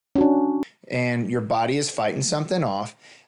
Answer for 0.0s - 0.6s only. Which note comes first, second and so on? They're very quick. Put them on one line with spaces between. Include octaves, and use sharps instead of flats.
C#4 F#4 D4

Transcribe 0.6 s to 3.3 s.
and your body is fighting something off